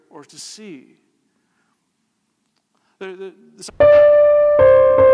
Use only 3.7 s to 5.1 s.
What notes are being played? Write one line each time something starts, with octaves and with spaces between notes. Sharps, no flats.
D5
C5
C5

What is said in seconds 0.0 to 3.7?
or to see. This